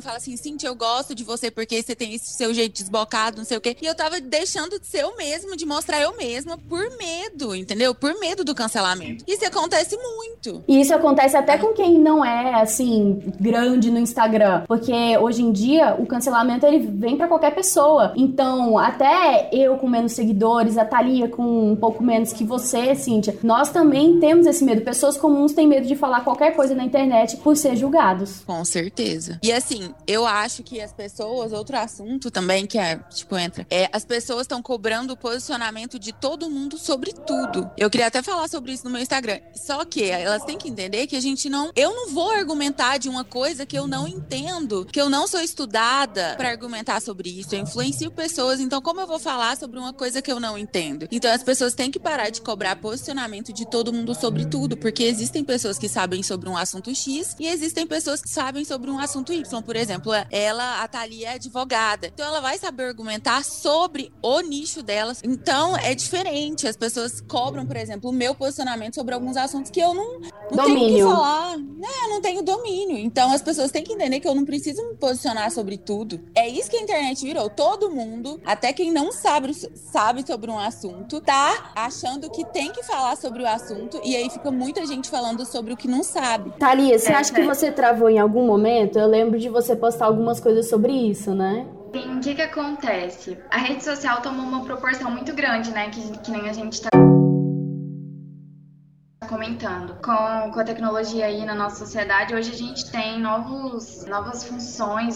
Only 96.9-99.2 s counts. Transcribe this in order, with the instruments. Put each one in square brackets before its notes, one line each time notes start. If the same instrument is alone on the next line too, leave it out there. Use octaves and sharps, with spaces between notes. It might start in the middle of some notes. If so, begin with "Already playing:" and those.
[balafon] D3 F#3 C#4 F#4 B4 F#5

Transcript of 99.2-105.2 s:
comentando. Com, com a tecnologia aí na nossa sociedade, hoje a gente tem novos, novas funções,